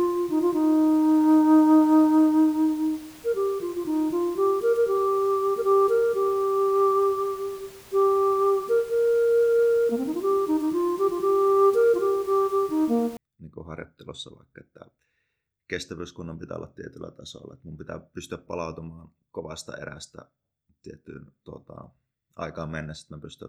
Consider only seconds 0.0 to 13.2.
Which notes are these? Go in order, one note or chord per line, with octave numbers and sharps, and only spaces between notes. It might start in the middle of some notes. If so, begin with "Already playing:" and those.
Already playing: F4
D#4
F4
D#4
A#4
G4
F4
F4
D#4
F4
G4
A#4
A#4
G4
A#4
G4
A#4
G4
G4
A#4
A#4
A#3
C4
D#4
F4
G4
D#4
D#4
F4
G4
F4
G4
A#4
F4
G4
G4
G4
D#4
A#3